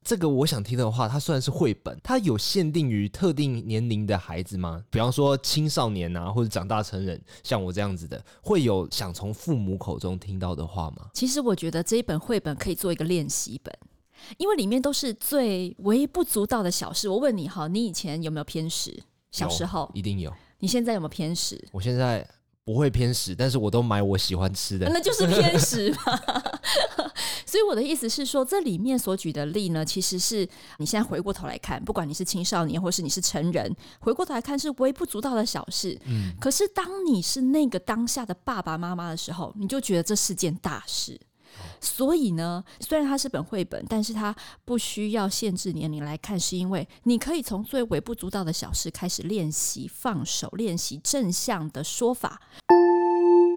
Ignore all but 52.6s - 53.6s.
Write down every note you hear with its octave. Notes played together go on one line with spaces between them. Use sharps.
F4 A5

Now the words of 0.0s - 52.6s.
这个我想听的话，它虽然是绘本，它有限定于特定年龄的孩子吗？比方说青少年啊，或者长大成人，像我这样子的，会有想从父母口中听到的话吗？其实我觉得这一本绘本可以做一个练习本，因为里面都是最微不足道的小事。我问你哈，你以前有没有偏食？小时候一定有。你现在有没有偏食？我现在不会偏食，但是我都买我喜欢吃的，那就是偏食嘛。所以我的意思是说，这里面所举的例呢，其实是你现在回过头来看，不管你是青少年，或是你是成人，回过头来看是微不足道的小事。嗯，可是当你是那个当下的爸爸妈妈的时候，你就觉得这是件大事。所以呢，虽然它是本绘本，但是它不需要限制年龄来看，是因为你可以从最微不足道的小事开始练习放手，练习正向的说法。